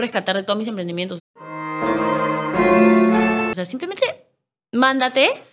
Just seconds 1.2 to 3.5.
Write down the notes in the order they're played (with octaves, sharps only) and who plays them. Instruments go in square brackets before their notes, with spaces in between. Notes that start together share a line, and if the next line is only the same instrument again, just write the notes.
[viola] D#3 C5
[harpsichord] A2 D6
[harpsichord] F#3 C6 [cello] A3 F4
[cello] A4 [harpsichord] F#5 D6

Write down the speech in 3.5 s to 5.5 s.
O sea, simplemente mándate,